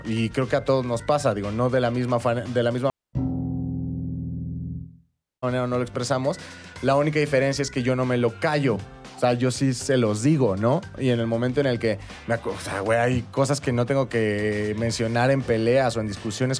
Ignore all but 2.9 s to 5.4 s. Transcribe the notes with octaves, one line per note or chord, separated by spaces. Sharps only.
B1 E2 C4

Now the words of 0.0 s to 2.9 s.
Y creo que a todos nos pasa, digo, no de la misma, de la misma